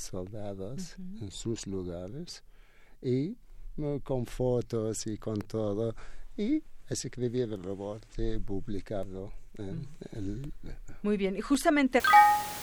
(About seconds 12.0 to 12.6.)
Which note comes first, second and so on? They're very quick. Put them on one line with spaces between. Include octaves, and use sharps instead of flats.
G6 D#6 B6 G#5 A#6